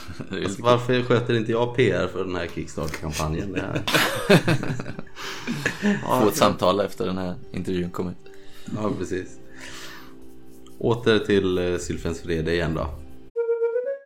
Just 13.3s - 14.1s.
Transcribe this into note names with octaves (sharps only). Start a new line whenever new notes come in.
A#4
A#4
A#4
B4
C#5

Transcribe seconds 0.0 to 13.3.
Alltså, varför sköter inte jag PR för den här Kickstarter-kampanjen? Få ett samtal efter den här intervjun kommit. Ja, precis. Åter till eh, Sylfens vrede igen då.